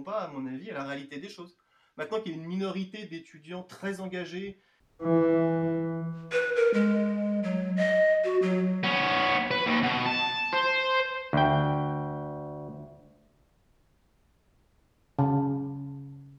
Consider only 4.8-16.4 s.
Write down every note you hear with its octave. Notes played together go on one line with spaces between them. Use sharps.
E3
B4
A#4
G#3
F#3
D#5
F#4
F#3
B3 C#4
B4
D#2
B2
A5
C5
D2 G5
C#3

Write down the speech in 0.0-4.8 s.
pas, à mon avis, à la réalité des choses. Maintenant qu'il y a une minorité d'étudiants très engagés